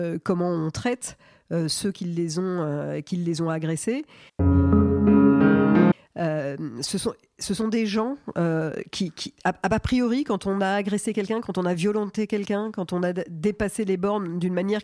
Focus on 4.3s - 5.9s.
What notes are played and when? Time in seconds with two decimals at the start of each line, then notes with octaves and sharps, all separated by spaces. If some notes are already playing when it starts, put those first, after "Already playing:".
4.39 F2 C#3
4.73 G#3
5.07 C#3 G#3
5.40 D#3 G#3
5.75 F3